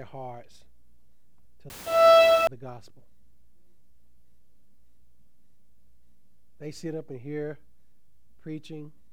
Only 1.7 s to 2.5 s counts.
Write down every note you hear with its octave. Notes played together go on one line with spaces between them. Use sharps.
E5